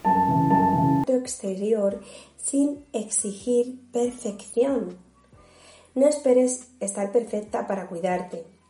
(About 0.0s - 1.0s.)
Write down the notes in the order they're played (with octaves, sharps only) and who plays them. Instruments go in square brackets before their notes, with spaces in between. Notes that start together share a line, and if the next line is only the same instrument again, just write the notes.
[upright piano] F#2 A5
C#3 E3
F#2 A5
C#3 E3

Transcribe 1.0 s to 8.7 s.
tu exterior sin exigir perfección. No esperes estar perfecta para cuidarte.